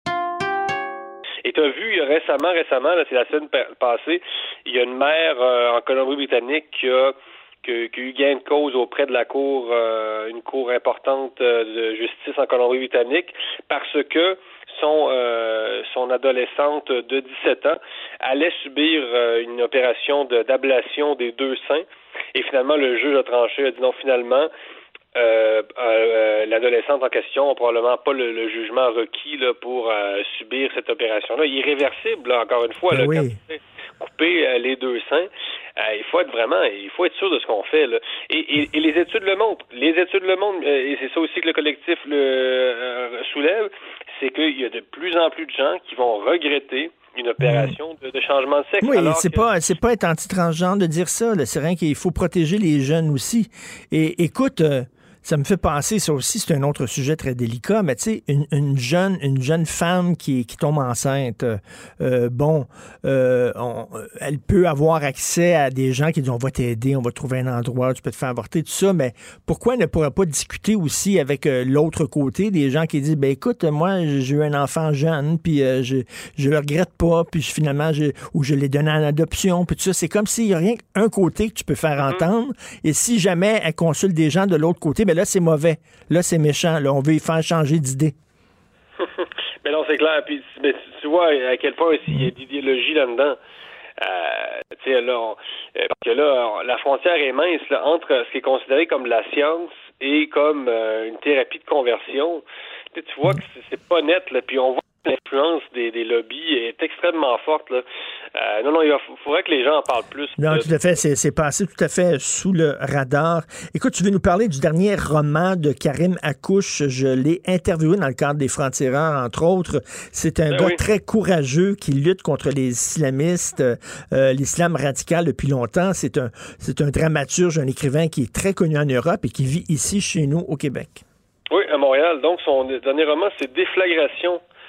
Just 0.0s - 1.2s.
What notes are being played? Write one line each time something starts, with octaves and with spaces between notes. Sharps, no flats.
F4
G4
C#5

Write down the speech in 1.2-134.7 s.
Et tu as vu récemment, récemment, c'est la semaine passée, il y a une mère euh, en Colombie-Britannique qui a qui, a eu gain de cause auprès de la cour, euh, une cour importante euh, de justice en Colombie-Britannique, parce que son, son adolescente de 17 ans allait subir une opération d'ablation des deux seins. Et finalement, le juge a tranché, a dit non, finalement, euh, euh, l'adolescente en question n'a probablement pas le, jugement requis là, pour euh, subir cette opération-là. Irréversible, encore une fois, ben couper les deux seins. il faut être vraiment, il faut être sûr de ce qu'on fait. Là. Et, les études le montrent. Les études le montrent, et c'est ça aussi que le collectif le soulève, c'est qu'il y a de plus en plus de gens qui vont regretter une opération de, changement de sexe. Oui, c'est pas c'est pas être anti-transgenre de dire ça. C'est rien qu'il faut protéger les jeunes aussi. Et écoute, ça me fait penser, ça aussi, c'est un autre sujet très délicat, mais tu sais, une, jeune, une jeune femme qui, qui tombe enceinte, euh, bon, euh, elle peut avoir accès à des gens qui disent on va t'aider, on va trouver un endroit, tu peux te faire avorter, tout ça, mais pourquoi elle ne pourrait pas discuter aussi avec euh, l'autre côté, des gens qui disent ben écoute, moi j'ai eu un enfant jeune, puis je je le regrette pas, puis finalement je, ou je l'ai donné en adoption, puis tout ça, c'est comme s'il y a rien qu'un côté que tu peux faire mm-hmm. entendre, et si jamais elle consulte des gens de l'autre côté, ben là, c'est mauvais. Là, c'est méchant. Là, on veut y faire changer d'idée. mais non, c'est clair. Puis, tu vois à quel point il y a d'idéologie là-dedans. Euh, là, euh, parce que là, la frontière est mince entre ce qui est considéré comme la science et comme euh, une thérapie de conversion. Tu vois que c'est pas net, là, puis on voit l'influence des, des, lobbies est extrêmement forte. Là. Euh, non, non, il faudrait que les gens en parlent plus. Non, tout à fait. C'est passé tout à fait sous le radar. Écoute, tu veux nous parler du dernier roman de Karim Akouche. Je l'ai interviewé dans le cadre des Francs-Tireurs, entre autres. C'est un ben gars très courageux qui lutte contre les islamistes, euh, l'islam radical depuis longtemps. C'est un, c'est un dramaturge, un écrivain qui est très connu en Europe et qui vit ici chez nous au Québec. Oui, à Montréal. Donc, son dernier roman, c'est Déflagration